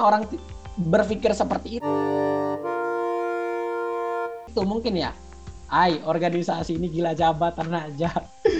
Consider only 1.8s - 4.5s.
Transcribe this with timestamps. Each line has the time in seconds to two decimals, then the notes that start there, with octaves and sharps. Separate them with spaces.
1.81 G2 D3 D4 D5 A#5
2.64 F4 A#4